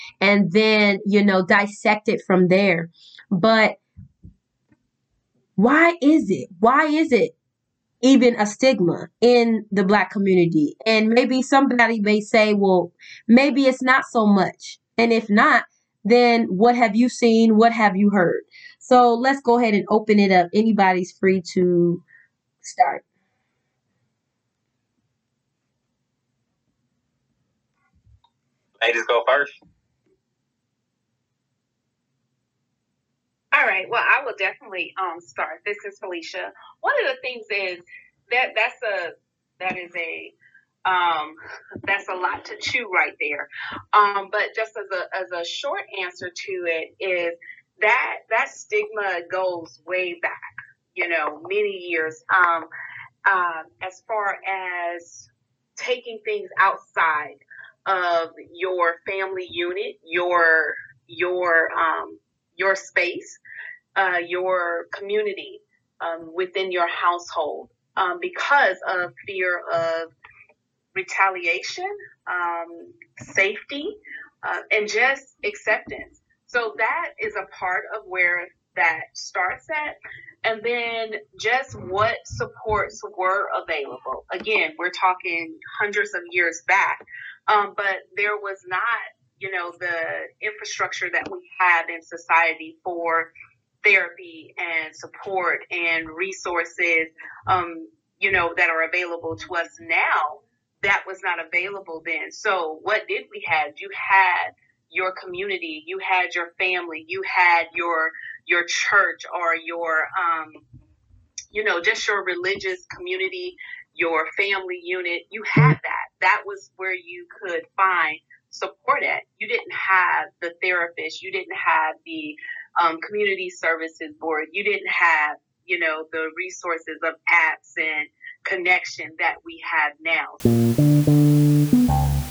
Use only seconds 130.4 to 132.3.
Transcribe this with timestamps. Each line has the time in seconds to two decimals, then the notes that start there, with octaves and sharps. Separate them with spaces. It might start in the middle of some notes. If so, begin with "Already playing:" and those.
130.45 A#2
130.78 D3
131.07 D3
131.73 B3
131.88 C#2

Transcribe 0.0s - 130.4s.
and then, you know, dissect it from there. But why is it? Why is it even a stigma in the black community. And maybe somebody may say, well, maybe it's not so much. And if not, then what have you seen? What have you heard? So let's go ahead and open it up. Anybody's free to start. Ladies go first. All right. Well, I will definitely um, start. This is Felicia. One of the things is that that's a that is a um, that's a lot to chew right there. Um, but just as a as a short answer to it is that that stigma goes way back. You know, many years. Um, um, as far as taking things outside of your family unit, your your um, your space, uh, your community um, within your household um, because of fear of retaliation, um, safety, uh, and just acceptance. So that is a part of where that starts at. And then just what supports were available. Again, we're talking hundreds of years back, um, but there was not, you know, the infrastructure that we have in society for therapy and support and resources, um, you know, that are available to us now that was not available then. So what did we have? You had your community, you had your family, you had your your church or your um, you know, just your religious community, your family unit. You had that. That was where you could find support at. You didn't have the therapist. You didn't have the um, community services board. You didn't have, you know, the resources of apps and connection that we have now.